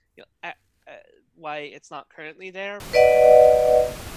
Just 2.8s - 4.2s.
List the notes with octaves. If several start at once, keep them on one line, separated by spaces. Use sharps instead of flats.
B4 D5 D#5 F#5